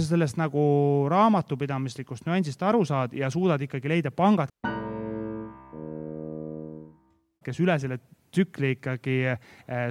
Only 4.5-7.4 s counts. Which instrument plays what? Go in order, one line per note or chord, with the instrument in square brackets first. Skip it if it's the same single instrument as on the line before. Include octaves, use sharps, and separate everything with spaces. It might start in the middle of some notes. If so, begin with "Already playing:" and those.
[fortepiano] C2 A#5 F#6 [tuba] A2
[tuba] D#2